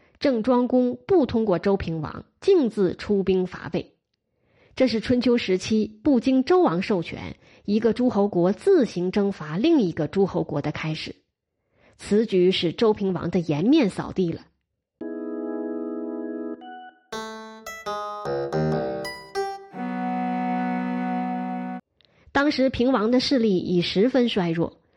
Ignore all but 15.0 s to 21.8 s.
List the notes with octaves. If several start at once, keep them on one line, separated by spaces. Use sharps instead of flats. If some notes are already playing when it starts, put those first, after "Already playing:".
B3 D#4 E4 G#4
F#5
A3
E5
G#3
C#2
D#2
C2
B5
G4
F#3 B3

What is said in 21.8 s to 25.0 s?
当时平王的势力已十分衰弱，